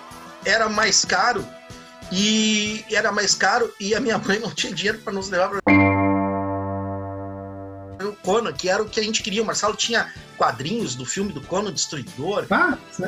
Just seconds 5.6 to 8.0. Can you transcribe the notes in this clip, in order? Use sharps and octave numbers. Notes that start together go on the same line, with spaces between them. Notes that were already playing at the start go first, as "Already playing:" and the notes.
G2 C7 D7